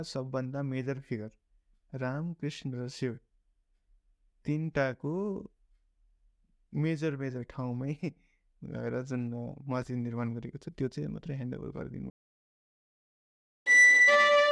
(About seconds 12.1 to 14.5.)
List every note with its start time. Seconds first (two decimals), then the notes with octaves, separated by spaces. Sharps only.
13.67 B6
14.08 D5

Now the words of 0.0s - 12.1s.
सबभन्दा मेजर फिगर राम कृष्ण र शिव। तिनवटाको मेजर मेजर ठाउँमै गएर जुन मस्जिद निर्माण गरेको छ त्यो चाहिँ मात्रै ह्यान्डओभर गरिदिनु